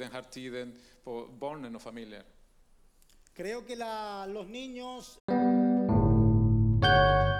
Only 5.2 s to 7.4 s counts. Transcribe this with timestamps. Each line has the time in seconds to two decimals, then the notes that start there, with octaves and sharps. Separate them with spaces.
5.28 G3 B3
5.89 G1 A2
6.81 G1 C#5 F#5 G6